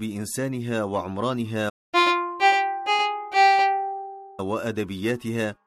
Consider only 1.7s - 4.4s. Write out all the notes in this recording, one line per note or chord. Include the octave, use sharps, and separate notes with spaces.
F4
G4
G#4
G4